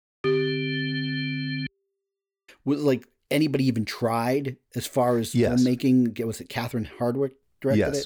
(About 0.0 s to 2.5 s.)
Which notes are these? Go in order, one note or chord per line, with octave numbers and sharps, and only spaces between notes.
D3 C4 G4